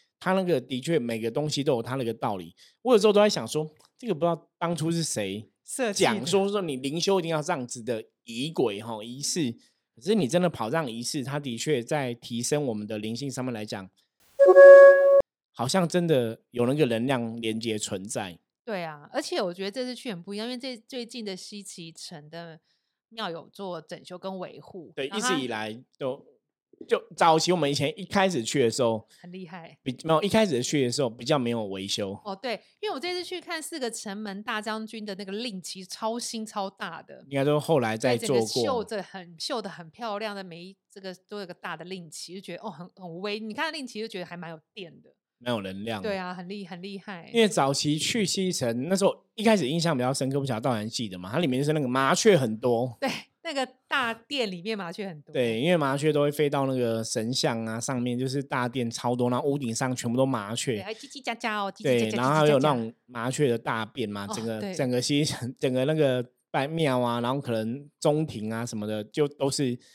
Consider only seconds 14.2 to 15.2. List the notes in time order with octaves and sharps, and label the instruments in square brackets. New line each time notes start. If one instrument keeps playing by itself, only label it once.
[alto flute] C#5
F#4
C#5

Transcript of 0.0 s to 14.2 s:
他那个的确每个东西都有他那个道理。我有时候都在想说，这个不知道当初是谁讲说说你灵修一定要这样子的仪轨哈仪式，可是你真的跑这样仪式，它的确在提升我们的灵性上面来讲，